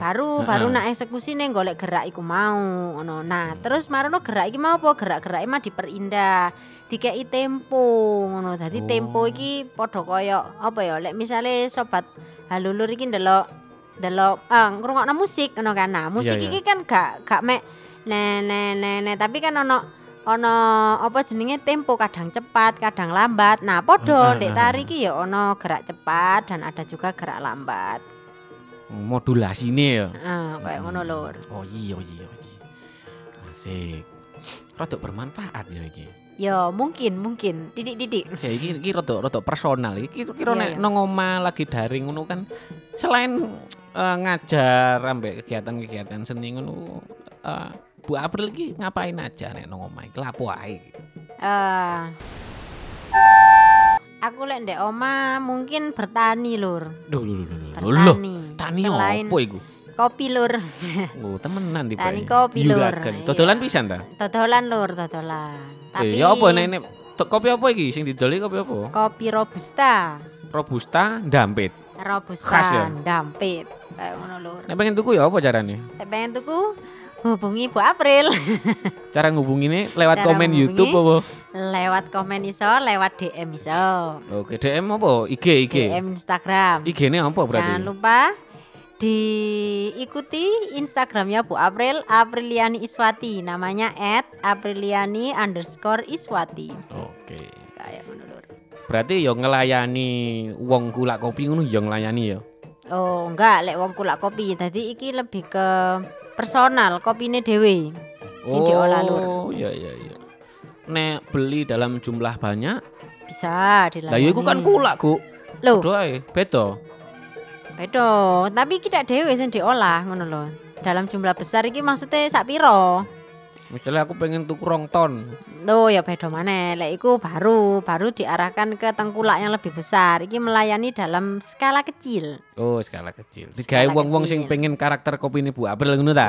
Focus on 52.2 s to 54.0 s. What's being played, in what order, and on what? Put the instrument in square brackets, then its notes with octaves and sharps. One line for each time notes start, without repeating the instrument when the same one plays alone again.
[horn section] G5 A5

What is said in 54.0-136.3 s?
aku lek ndek oma mungkin bertani lur. Duh, lho, lho, lho. Bertani. Tani Selain opo iku? kopi lur. Oh, temenan tiba. Tani kopi, Lur. Dodolan pisan ta? Dodolan lur, dodolan. Tapi Eh, ya apa nek nek kopi apa iki sing didoli kopi apa? kopi robusta. Robusta ndampit. Robusta Khas ya? dampit. Kayak ngono. Nek pengen tuku ya apa carane? Nek pengen tuku hubungi Bu April Cara ngubungine lewat Cara komen ngubungi? YouTube apa? lewat komen iso, lewat DM iso. Oke, DM apa? IG IG. DM Instagram. IG-ne apa berarti? Jangan lupa diikuti Instagramnya Bu April Apriliani Iswati namanya at Apriliani underscore Iswati Oke. kayak lur. Berarti ya ngelayani wong kulak kopi ngono ya ngelayani ya. Oh enggak. Lek wong kulak kopi tadi iki lebih ke personal kopine dhewe. Sing diolah, Lur. Oh, iya iya iya. Nek beli dalam jumlah banyak, bisa dilayani. Lah ya iku kan kulak, Gu. loh. Padha ae, beda. beda. Tapi kita dhewe sing diolah ngono lho. Dalam jumlah besar iki maksudnya sak piro Misalnya aku pengen tuku rong ton. Loh ya beda mana Lek iku baru baru diarahkan ke tengkulak yang lebih besar. Iki melayani dalam skala kecil. Oh, skala kecil. Digawe wong-wong sing pengen karakter kopi ini Bu April ngono ta?